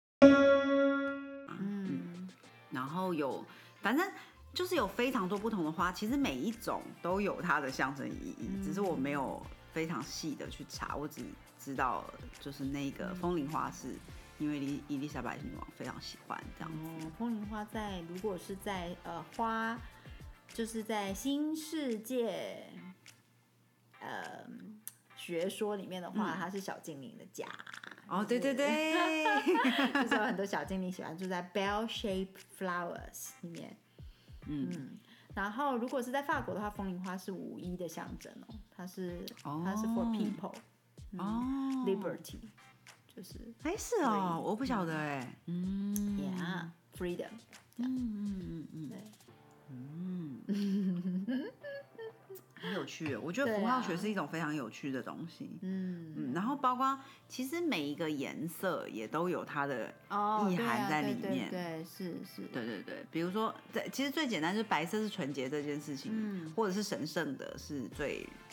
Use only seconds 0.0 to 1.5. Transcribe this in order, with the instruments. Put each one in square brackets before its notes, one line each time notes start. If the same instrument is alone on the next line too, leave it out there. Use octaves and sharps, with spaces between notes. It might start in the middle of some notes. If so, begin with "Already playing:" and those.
[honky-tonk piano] C#4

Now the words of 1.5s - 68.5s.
嗯，然后有，反正就是有非常多不同的花，其实每一种都有它的象征意义，只是我没有非常细的去查，我只知道就是那个风铃花是因为伊伊丽莎白女王非常喜欢这样子。哦，风铃花在如果是在呃花，就是在新世界，呃学说里面的话，它是小精灵的家。哦，对对对，就是有很多小精灵喜欢住在 bell shaped flowers 里面。嗯 然后如果是在法国的话，风铃花是五一的象征哦，它是、哦它是 for people 哦，liberty，就是哎是哦，我不晓得哎，嗯。yeah freedom，嗯嗯嗯。对。嗯，很有趣耶，我觉得符号学是一种非常有趣的东西。嗯，嗯，然后包括其实每一个颜色也都有它的哦，意涵在里对面。对对，是是，对对对，比如说，对，其实最简单就是白色是纯洁这件事情，嗯或者是神圣的，是最